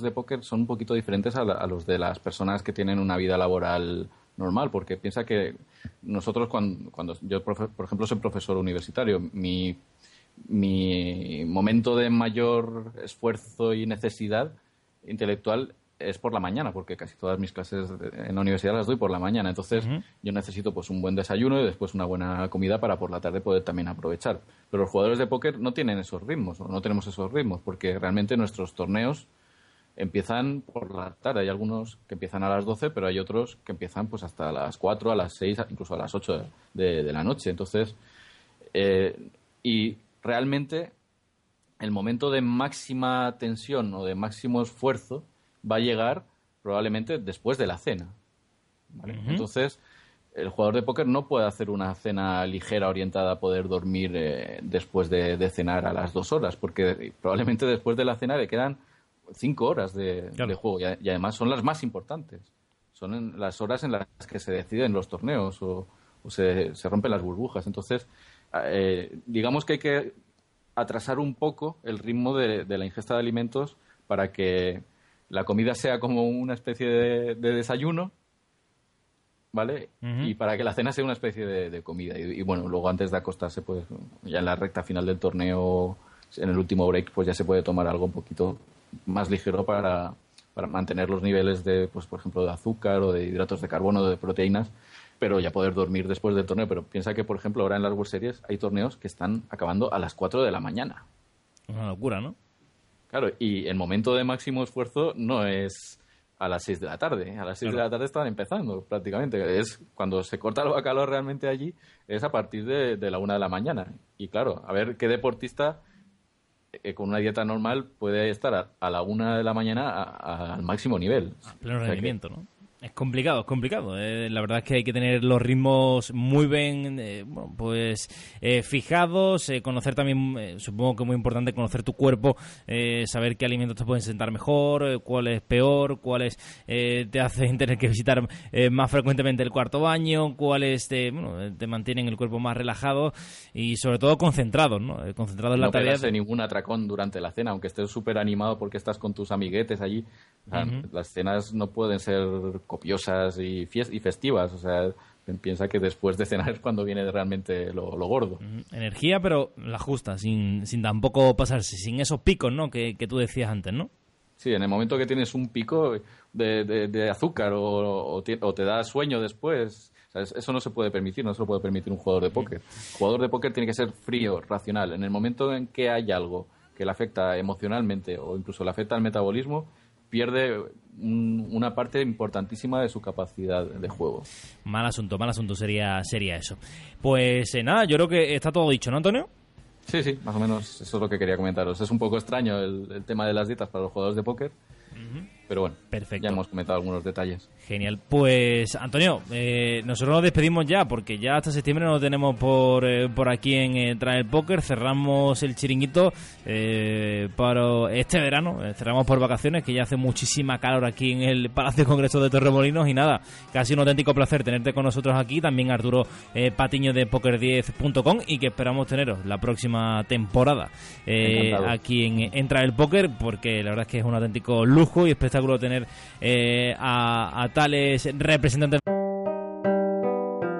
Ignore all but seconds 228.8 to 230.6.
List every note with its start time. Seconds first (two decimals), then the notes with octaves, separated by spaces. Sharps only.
228.87 G3
229.26 D#4
229.64 G3
230.03 B3
230.42 F3